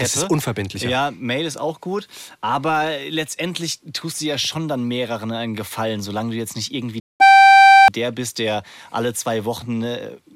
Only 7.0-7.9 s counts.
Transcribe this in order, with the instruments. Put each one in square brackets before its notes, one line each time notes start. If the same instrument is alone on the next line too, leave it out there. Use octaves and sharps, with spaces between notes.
[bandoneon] G5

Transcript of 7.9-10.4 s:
der bist, der alle zwei Wochen äh,